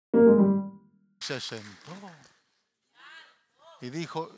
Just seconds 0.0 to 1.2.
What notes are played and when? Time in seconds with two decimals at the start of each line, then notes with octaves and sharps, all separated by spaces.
0.14 A#3
0.26 G#3
0.38 G3